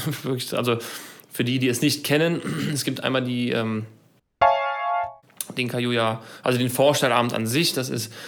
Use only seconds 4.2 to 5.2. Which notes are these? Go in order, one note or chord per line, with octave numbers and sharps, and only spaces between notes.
C#5 E5 F5 G#5 A5 C#6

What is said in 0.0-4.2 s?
wirklich, also für die, die es nicht kennen, es gibt einmal die, ähm,